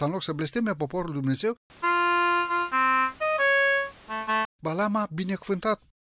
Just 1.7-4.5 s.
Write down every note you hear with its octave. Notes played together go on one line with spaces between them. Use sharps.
F4
F4
C4
D#5
C#5
A3
A3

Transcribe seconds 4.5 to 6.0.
Balaam a binecuvântat,